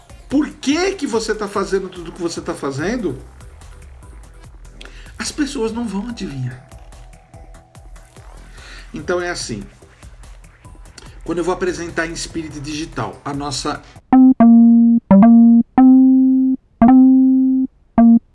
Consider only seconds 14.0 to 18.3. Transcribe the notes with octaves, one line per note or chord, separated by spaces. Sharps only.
C4
A#3
G3
A#3
C4
A#3
C4
A#3